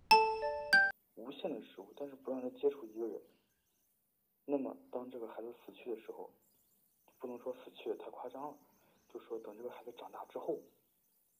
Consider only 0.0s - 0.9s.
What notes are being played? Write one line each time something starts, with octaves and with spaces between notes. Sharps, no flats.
A4 A5
D5
G5 G6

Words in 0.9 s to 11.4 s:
无限的食物，但是不让他接触一个人。那么，当这个孩子死去的时候，不能说死去太夸张了，就说等这个孩子长大之后，